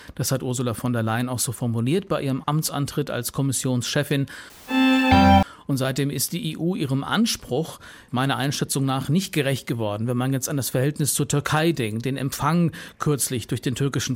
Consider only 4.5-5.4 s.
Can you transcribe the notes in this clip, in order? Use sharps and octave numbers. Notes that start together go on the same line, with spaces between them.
C4 A5
F2 G3 G5